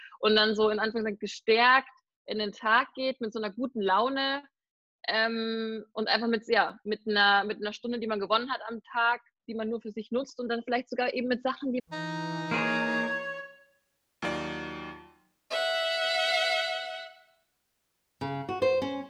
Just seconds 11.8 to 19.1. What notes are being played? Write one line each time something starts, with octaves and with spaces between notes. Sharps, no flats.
E3 D#4
A#3 G#4 C#5
D#2 F#3 D#4 F4 D5
E5 F#5
C#3
F#4
C5
C#4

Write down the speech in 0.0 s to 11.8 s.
und dann so in Anführungszeichen gestärkt in den Tag geht mit so einer guten Laune ähm, und einfach mit, ja, mit einer, mit einer Stunde, die man gewonnen hat am Tag, die man nur für sich nutzt und dann vielleicht sogar eben mit Sachen, die